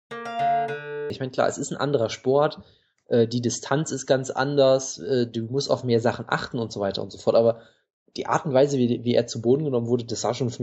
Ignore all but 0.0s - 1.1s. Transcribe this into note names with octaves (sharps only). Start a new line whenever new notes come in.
A#3
F5
D3
D3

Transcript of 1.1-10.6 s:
Ich meine, klar, es ist ein anderer Sport, äh, die Distanz ist ganz anders, äh, du musst auf mehr Sachen achten und so weiter und so fort, aber die Art und Weise, wie, wie er zu Boden genommen wurde, das sah schon für